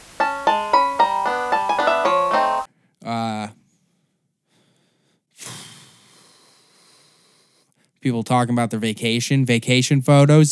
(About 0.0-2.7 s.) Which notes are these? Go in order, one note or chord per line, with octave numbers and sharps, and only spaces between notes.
C#4 A5
G#3 A5
C#4 B5
G3 A#5
B3 D4
G3 A5
G#5
B3 D4
E5
F3 C#5
A3 C4 D#4